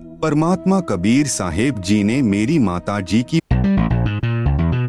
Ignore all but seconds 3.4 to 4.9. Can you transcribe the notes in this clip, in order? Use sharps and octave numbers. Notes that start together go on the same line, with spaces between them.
B1
G3
A1
A#1
G#2
A#2
C#2
E2
B2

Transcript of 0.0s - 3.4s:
परमात्मा कबीर साहेब जी ने मेरी माता जी की